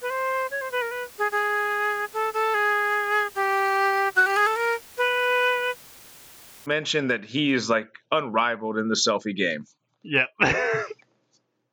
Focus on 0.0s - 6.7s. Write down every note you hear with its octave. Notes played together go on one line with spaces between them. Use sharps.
B4
C5
C#5
C5
B4
A#4
B4
G#4
G#4
A4
A4
G#4
G4
F#4
G4
G#4
A4
A#4
B4